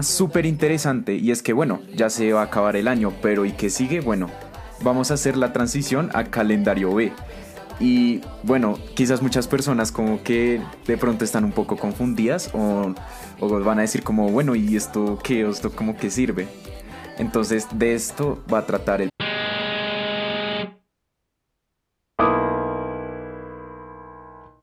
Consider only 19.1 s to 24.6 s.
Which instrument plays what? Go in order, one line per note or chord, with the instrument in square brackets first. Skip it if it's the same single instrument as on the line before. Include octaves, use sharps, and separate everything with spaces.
[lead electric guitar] G#3 G4
[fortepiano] B1 A#3 E4 D6 D#6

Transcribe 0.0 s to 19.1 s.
súper interesante y es que bueno, ya se va a acabar el año, pero ¿y qué sigue? Bueno, vamos a hacer la transición a calendario B. Y bueno, quizás muchas personas como que de pronto están un poco confundidas o, o van a decir como, bueno, ¿y esto qué? ¿O ¿Esto cómo que sirve? Entonces de esto va a tratar el